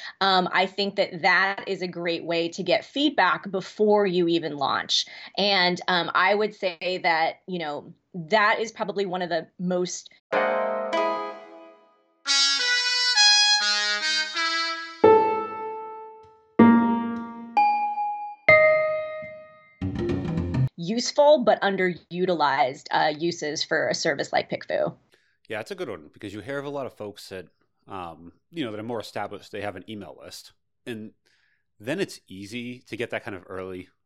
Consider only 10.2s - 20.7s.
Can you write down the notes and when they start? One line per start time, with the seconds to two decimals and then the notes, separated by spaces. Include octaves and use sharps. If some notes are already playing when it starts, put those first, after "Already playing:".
10.33 G#3 A#3 D4 C5 D#5 E5 F#5
10.93 E4 G#4
12.27 C#4
12.58 B4
13.15 G#5
13.61 G#3
14.01 D#4
14.36 E4
15.04 A4
16.59 A#3
17.57 G#5
18.49 D#5 C7
19.81 F#2
19.95 D#1 F4
20.09 F#2 D3
20.25 E3 D#4
20.37 F2
20.54 C3 A#3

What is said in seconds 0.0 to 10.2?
um, i think that that is a great way to get feedback before you even launch and um, i would say that you know that is probably one of the most